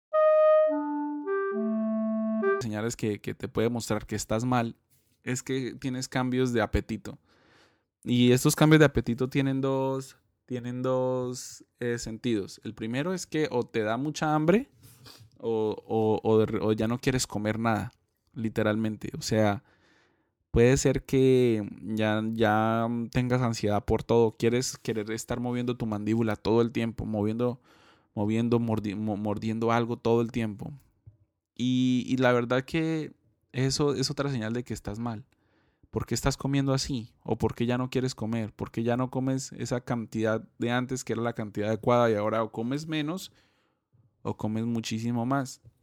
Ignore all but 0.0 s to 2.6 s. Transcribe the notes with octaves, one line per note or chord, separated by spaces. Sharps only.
D#5
D4
G4
A3
G4